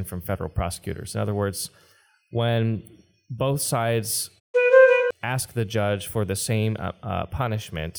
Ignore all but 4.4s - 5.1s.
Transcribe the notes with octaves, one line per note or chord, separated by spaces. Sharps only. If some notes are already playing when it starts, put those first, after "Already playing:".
B4
C5
B4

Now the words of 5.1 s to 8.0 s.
ask the judge for the same uh, uh, punishment,